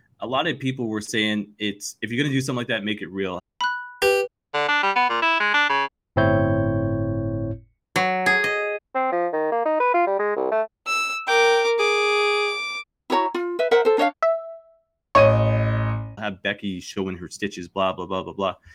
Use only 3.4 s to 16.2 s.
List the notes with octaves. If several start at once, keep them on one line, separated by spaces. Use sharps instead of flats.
B5 F#6
G4 B4
D3
D4
G3
B3
A#2
E4
G#3
D4
C#3
G1 A2 C4 E4 C#5 G6
F#3
G#4
D#5
C4
F3
D#3
A#3
D#4
B4
F4
G3
G#3
C2
A3
E6
A#4 G5 D6
G#4 D6
E4 F#4 C#5 A#5
F4
B4 E5
A#4 C5 E5 F#5
A4 C5
D4 C#5 D#5 F5
E5
A1 C#5 D#5 D#7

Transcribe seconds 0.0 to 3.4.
A lot of people were saying it's if you're going to do something like that, make it real.